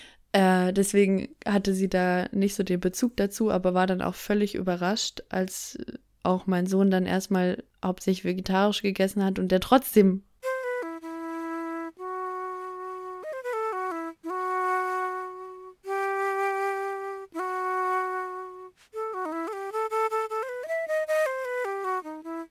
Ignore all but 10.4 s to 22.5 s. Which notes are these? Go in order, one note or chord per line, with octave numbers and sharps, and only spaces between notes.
C5
B4
E4
E4
F#4
D#5
C5
B4
A4
F#4
E4
E4
F#4
G4
E4
F#4
A4
F#4
D#4
E4
A4
G4
A4
A4
A4
A4
C5
B4
D#5
E5
D#5
D#5
C5
B4
G4
F#4
D#4
E4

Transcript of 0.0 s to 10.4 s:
Äh, deswegen hatte sie da nicht so den Bezug dazu, aber war dann auch völlig überrascht, als auch mein Sohn dann erstmal hauptsächlich vegetarisch gegessen hat und der trotzdem